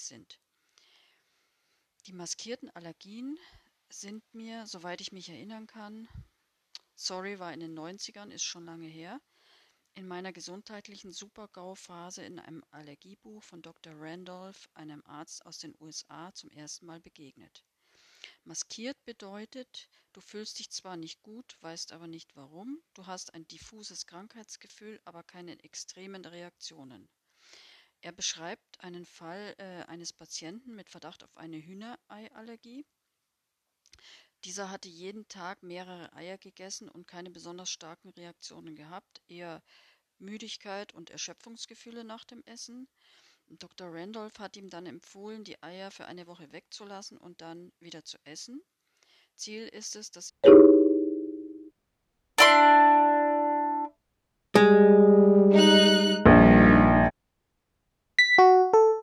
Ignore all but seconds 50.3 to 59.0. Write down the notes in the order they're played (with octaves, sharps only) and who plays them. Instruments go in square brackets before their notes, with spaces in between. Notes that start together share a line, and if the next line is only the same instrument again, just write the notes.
[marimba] D#4 E4 G4 G#4 B4 C#5
[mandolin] D4 E4 C6
[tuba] G3 [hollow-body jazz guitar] G#3
[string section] D#4 F#6
[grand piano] A#1 [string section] G2 D#3 F3
[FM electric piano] B6
F#4
A4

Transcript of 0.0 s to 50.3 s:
sind. Die maskierten Allergien sind mir, soweit ich mich erinnern kann, sorry, war in den 90ern, ist schon lange her, in meiner gesundheitlichen Super-GAU-Phase in einem Allergiebuch von Dr. Randolph, einem Arzt aus den USA, zum ersten Mal begegnet. Maskiert bedeutet, du fühlst dich zwar nicht gut, weißt aber nicht warum, du hast ein diffuses Krankheitsgefühl, aber keine extremen Reaktionen. Er beschreibt einen Fall äh, eines Patienten mit Verdacht auf eine Hühnereiallergie. Dieser hatte jeden Tag mehrere Eier gegessen und keine besonders starken Reaktionen gehabt, eher Müdigkeit und Erschöpfungsgefühle nach dem Essen. Dr. Randolph hat ihm dann empfohlen, die Eier für eine Woche wegzulassen und dann wieder zu essen. Ziel ist es, das